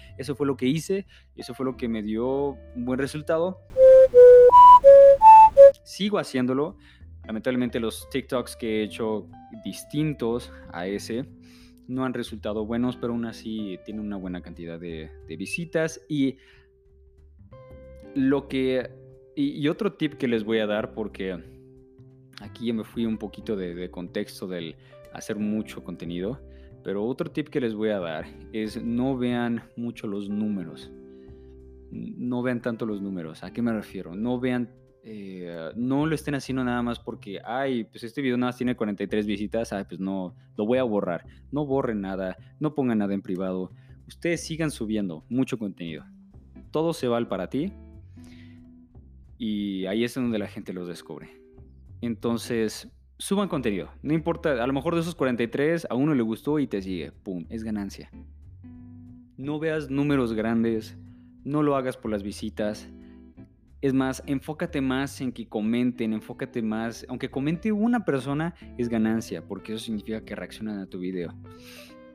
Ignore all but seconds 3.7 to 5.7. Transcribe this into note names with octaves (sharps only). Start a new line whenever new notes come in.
C5
B4
B5
C#5
A5
C#5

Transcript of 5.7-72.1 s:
Sigo haciéndolo. Lamentablemente los TikToks que he hecho distintos a ese no han resultado buenos, pero aún así tienen una buena cantidad de, visitas y lo que... y otro tip que les voy a dar porque Aquí ya me fui un poquito de, contexto del hacer mucho contenido, pero otro tip que les voy a dar es no vean mucho los números. No vean tanto los números. ¿A qué me refiero? No vean, eh, no lo estén haciendo nada más porque, ay, pues este video nada más tiene 43 visitas, ay, pues no, lo voy a borrar. No borren nada, no pongan nada en privado. Ustedes sigan subiendo mucho contenido. Todo se va para ti y ahí es donde la gente los descubre. Entonces, suban contenido. No importa, a lo mejor de esos 43 a uno le gustó y te sigue. ¡Pum! Es ganancia. No veas números grandes, no lo hagas por las visitas. Es más, enfócate más en que comenten, enfócate más, aunque comente una persona, es ganancia, porque eso significa que reaccionan a tu video.